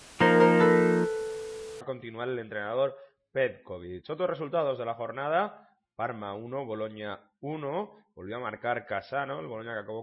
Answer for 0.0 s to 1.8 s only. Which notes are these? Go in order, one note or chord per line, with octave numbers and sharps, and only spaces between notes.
F3 A#3 D#4 A#4 C5
A#4 C5
A4 B4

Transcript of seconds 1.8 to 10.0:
a continuar el entrenador Petkovic. Otros resultados de la jornada. Parma 1, Boloña 1, volvió a marcar Casano, el Boloña que acabó